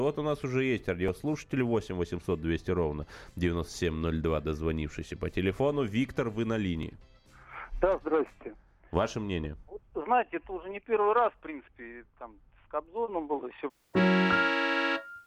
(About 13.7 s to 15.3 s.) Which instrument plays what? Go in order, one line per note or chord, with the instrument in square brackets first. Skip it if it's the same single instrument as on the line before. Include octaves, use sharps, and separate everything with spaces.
[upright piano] F#3 [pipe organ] C#4 E4 A#4
[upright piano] F6